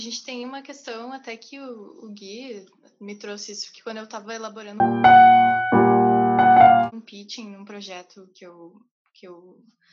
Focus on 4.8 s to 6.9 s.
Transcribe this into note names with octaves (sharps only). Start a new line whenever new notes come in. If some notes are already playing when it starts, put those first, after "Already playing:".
Already playing: A#2 G3 G5
F#5
A#2 G3
F#5
F#5
F5